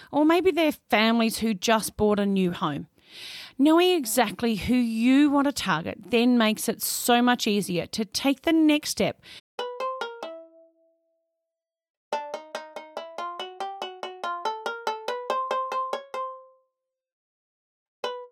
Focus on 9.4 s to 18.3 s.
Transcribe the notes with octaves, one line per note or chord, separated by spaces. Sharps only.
B4
C5
A#4
E4
D4
D#4
D#4
D#4
E4
F4
F#4
G4
F#4
F#4
F4
A4
A#4
A4
B4
C5
C5
C5
C#5
C5
B4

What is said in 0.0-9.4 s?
Or maybe they're families who just bought a new home? Knowing exactly who you want to target then makes it so much easier to take the next step,